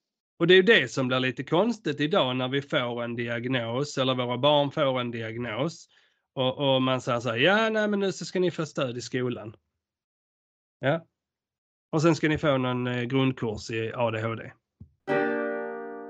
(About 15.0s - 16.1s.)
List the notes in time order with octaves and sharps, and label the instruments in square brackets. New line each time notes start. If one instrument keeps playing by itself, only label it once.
[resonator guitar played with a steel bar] F3 A#3 D4 G4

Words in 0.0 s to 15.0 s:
Och det är ju det som blir lite konstigt idag när vi får en diagnos eller våra barn får en diagnos. Och, och man säger så här, ja nej men nu så ska ni få stöd i skolan. Ja. Och sen ska ni få någon eh, grundkurs i ADHD.